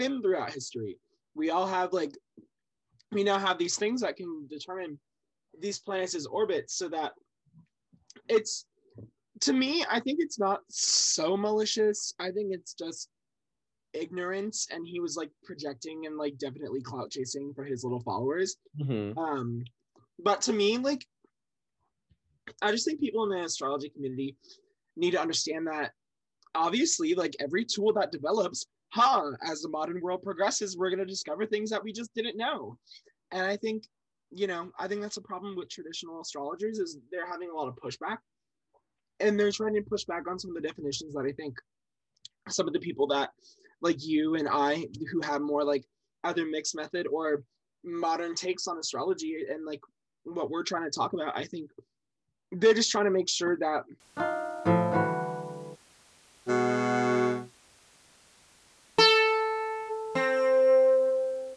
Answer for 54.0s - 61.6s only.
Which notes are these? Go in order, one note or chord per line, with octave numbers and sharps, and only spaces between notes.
D4 D#4 F4
A2 F3 E5
D3 E3 G3 F#4
B2 G#3 F#4
A4
C4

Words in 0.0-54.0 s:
been throughout history. We all have like we now have these things that can determine these planets' orbits so that it's to me, I think it's not so malicious. I think it's just ignorance and he was like projecting and like definitely clout chasing for his little followers. Mhm. Um, but to me, like, I just think people in the astrology community need to understand that obviously, like every tool that develops, huh, as the modern world progresses, we're going to discover things that we just didn't know. And I think, you know, I think that's a problem with traditional astrologers is they're having a lot of pushback and they're trying to push back on some of the definitions that I think some of the people that like you and I who have more like either mixed method or modern takes on astrology and like what we're trying to talk about, I think they're just trying to make sure that